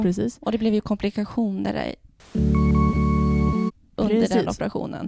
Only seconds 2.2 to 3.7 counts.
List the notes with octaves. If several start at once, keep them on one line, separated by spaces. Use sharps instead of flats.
D2 D3 F#3 A3
C#6
C#6
D2 D3 F#3 A3
F#3 A3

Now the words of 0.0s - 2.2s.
precis. Och det blev ju komplikationer